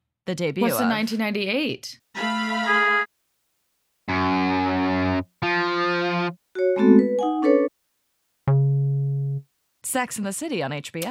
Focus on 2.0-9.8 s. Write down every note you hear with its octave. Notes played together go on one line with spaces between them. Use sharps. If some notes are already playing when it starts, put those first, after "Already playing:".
A3 F5 B5
G#4
F#2
F3
F#4 C#5
G#3 A3 B3 C4 F#4 A4
B4
D#4 F#5 G#5
C#4 D4 A4 B4 C#5
C#3